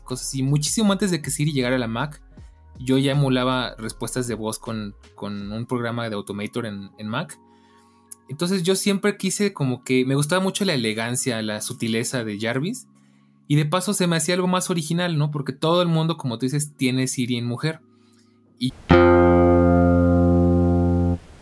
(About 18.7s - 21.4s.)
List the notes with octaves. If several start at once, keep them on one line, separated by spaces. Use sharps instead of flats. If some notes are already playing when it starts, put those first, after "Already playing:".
F2 F3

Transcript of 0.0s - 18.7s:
cosas así. Muchísimo antes de que Siri llegara a la Mac, yo ya emulaba respuestas de voz con, un programa de Automator en, en, Mac. Entonces yo siempre quise como que me gustaba mucho la elegancia, la sutileza de Jarvis. Y de paso se me hacía algo más original, ¿no? Porque todo el mundo, como tú dices, tiene Siri en mujer. Y